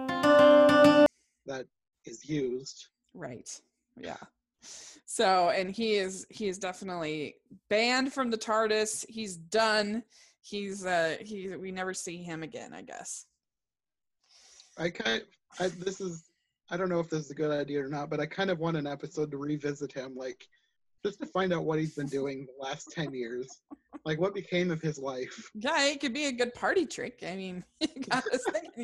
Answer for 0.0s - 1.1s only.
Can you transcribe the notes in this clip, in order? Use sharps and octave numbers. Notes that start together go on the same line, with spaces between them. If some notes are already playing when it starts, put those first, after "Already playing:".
Already playing: C4
F4
D4
C4
D4
D4